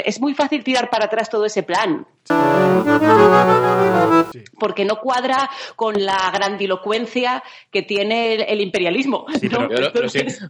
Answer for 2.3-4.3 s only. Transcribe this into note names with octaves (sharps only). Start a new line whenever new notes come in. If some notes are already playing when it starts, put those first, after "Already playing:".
Already playing: E3 D4
C#3
F#3
A2
A2 D4
A2 D#4
A4
F#3 G#4
B2 G#4
B2 A4
F#3 G#4
A2 G4
E3 F4
E3 E4